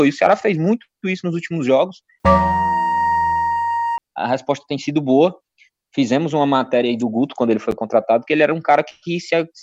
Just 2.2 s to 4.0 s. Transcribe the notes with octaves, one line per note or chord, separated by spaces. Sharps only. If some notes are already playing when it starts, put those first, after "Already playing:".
E2 F#3 C#5 A#5 D6